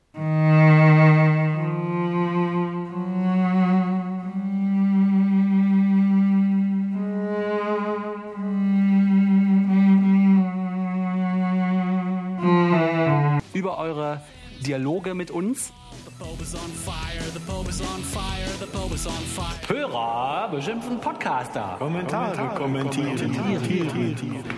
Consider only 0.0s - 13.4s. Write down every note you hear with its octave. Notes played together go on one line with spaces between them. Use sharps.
D#3
F3
F#3
G3
G#3
G3
G3
G3
F#3
F3
E3
D3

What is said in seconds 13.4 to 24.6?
über eure Dialoge mit uns. Hörer beschimpfen Podcaster. Kommentare kommentieren.